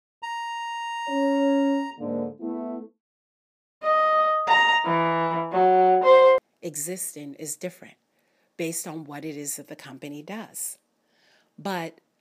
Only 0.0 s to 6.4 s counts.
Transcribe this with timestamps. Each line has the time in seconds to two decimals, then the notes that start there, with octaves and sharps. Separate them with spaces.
0.23 A#5
1.08 C#4 C#5
1.98 G#2 D3 A#3
2.41 A3 B3 E4
3.83 D#5
4.47 A#5
4.85 E3
5.52 F#3
6.03 C5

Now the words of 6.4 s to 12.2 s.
exists in is different based on what it is that the company does. But